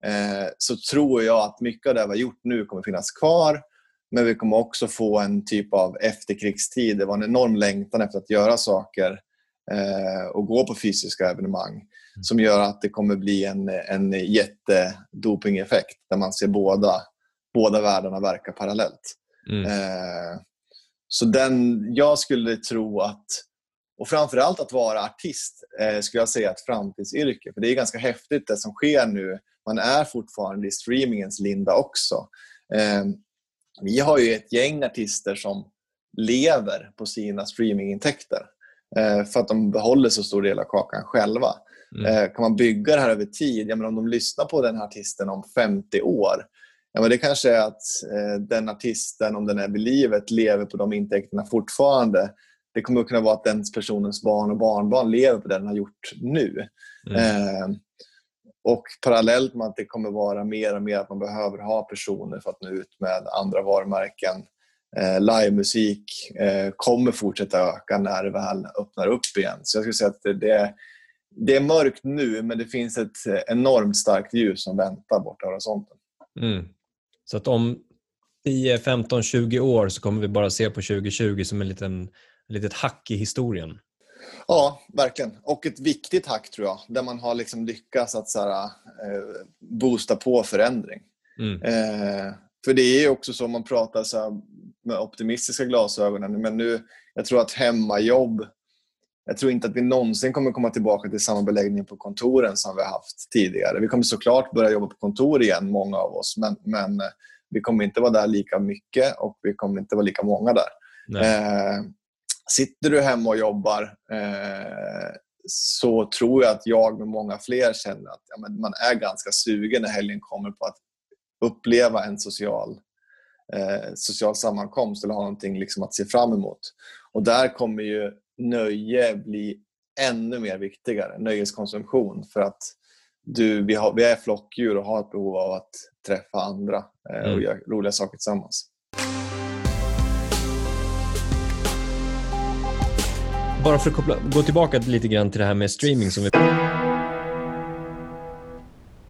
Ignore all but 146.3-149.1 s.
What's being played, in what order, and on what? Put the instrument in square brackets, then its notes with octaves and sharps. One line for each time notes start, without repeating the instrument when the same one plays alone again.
[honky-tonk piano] D#3 E3 B3 D#7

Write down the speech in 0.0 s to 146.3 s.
så tror jag att mycket av det vi har gjort nu kommer finnas kvar. Men vi kommer också få en typ av efterkrigstid. Det var en enorm längtan efter att göra saker eh, och gå på fysiska evenemang mm. som gör att det kommer bli en, en jättedopingeffekt där man ser båda, båda världarna verka parallellt. Mm. Eh, så den, jag skulle tro att och framförallt att vara artist eh, skulle jag säga är ett framtidsyrke. För det är ganska häftigt det som sker nu man är fortfarande i streamingens linda också. Eh, vi har ju ett gäng artister som lever på sina streamingintäkter eh, för att de behåller så stor del av kakan själva. Mm. Eh, kan man bygga det här över tid, ja, men om de lyssnar på den här artisten om 50 år Ja, men det kanske är att eh, den artisten, om den är vid livet, lever på de intäkterna fortfarande. Det kommer att kunna vara att den personens barn och barnbarn lever på det den har gjort nu. Mm. Eh, och parallellt med att det kommer vara mer och mer att man behöver ha personer för att nå ut med andra varumärken. Eh, livemusik eh, kommer fortsätta öka när det väl öppnar upp igen. Så jag skulle säga att det, det, det är mörkt nu men det finns ett enormt starkt ljus som väntar borta horisonten. Mm. Så att om 10, 15, 20 år så kommer vi bara se på 2020 som en liten, litet hack i historien? Ja, verkligen. Och ett viktigt hack tror jag, där man har liksom lyckats att så här, eh, boosta på förändring. Mm. Eh, för det är också så man pratar så här, med optimistiska glasögonen. Men nu, jag tror att hemmajobb, jag tror inte att vi någonsin kommer komma tillbaka till samma beläggning på kontoren som vi har haft tidigare. Vi kommer såklart börja jobba på kontor igen, många av oss. Men, men eh, vi kommer inte vara där lika mycket och vi kommer inte vara lika många där. Eh, Sitter du hemma och jobbar eh, så tror jag att jag med många fler känner att ja, man är ganska sugen när helgen kommer på att uppleva en social, eh, social sammankomst eller ha någonting liksom att se fram emot. Och där kommer ju nöje bli ännu mer viktigare, nöjeskonsumtion. För att du, vi, har, vi är flockdjur och har ett behov av att träffa andra eh, och mm. göra roliga saker tillsammans. Bara för att koppla, gå tillbaka lite grann till det här med streaming som vi